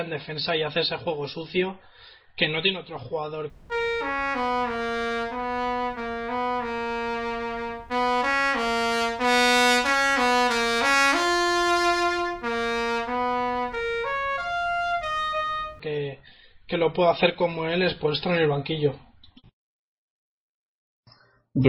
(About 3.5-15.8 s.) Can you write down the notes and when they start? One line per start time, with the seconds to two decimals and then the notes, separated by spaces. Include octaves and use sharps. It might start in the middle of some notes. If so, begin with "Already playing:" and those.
3.71 A#4
4.02 C#4
4.35 B3
4.67 A#3
5.32 B3
5.97 A#3
6.29 B3
6.61 A#3
7.90 B3
8.23 C#4
8.55 A#3
9.20 B3
9.84 C#4
10.17 B3
10.49 A#3
10.82 C#4
11.14 F4
12.43 A#3
13.08 B3
13.73 A#4
14.05 C#5
14.38 F5
15.02 D#5
15.34 D#5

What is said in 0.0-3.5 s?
en defensa y hace ese juego sucio que no tiene otro jugador